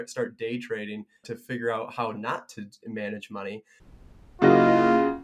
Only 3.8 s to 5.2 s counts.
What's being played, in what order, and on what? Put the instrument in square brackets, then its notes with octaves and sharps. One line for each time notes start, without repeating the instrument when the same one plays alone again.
[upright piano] C#3 F#3 [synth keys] A#3 E4 D#5 [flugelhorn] F4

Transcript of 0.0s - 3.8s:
start day trading to figure out how not to manage money.